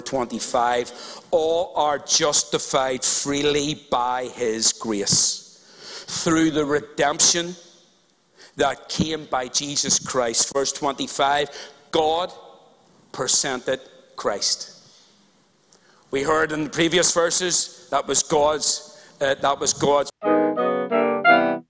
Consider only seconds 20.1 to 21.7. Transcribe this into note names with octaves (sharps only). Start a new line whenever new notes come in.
G2 D#3 G#3 B3 D#4 D#5
C#3 F#3 B3 D#5
G2 D3 G3 A#3 D4 E5
C3 E3 G3 B3 F5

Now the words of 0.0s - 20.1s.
25, all are justified freely by his grace through the redemption that came by Jesus Christ. Verse 25, God presented Christ. We heard in the previous verses that was God's, uh, that was God's